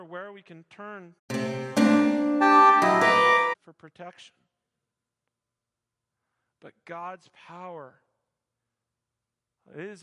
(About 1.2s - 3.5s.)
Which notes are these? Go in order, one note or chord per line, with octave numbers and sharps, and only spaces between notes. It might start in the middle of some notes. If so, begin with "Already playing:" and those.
C3 C4
A#3 C4 D4
G4 G5 A5
F#3 E4 D#5
B4 C5 A#5 D6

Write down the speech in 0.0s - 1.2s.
where we can turn